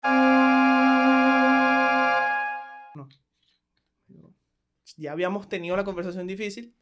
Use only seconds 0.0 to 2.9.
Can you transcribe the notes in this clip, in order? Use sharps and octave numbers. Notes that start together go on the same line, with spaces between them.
C4 C5 D5 F5 G#5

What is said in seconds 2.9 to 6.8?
no? Ya habíamos tenido la conversación difícil.